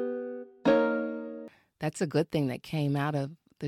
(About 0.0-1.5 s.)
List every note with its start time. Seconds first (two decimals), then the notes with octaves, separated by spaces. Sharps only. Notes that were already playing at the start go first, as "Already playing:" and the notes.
Already playing: B3 G4
0.65 A#3 D#4 A#4 C#5